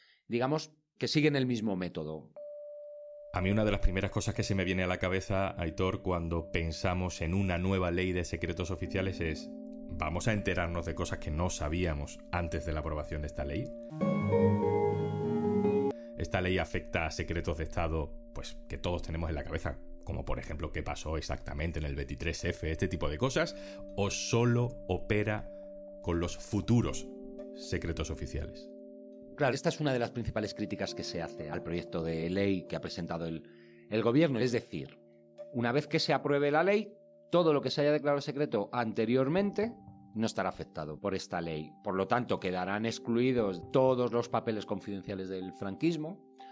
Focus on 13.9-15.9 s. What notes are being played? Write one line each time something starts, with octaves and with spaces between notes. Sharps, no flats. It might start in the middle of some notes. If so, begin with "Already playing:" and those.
Already playing: D#3
G#3 C#5
G#2
A#4
G#2
G#3 G#4
D#3
G#4
G#2
A#2 G#4
G3 G#4
C#4 G#4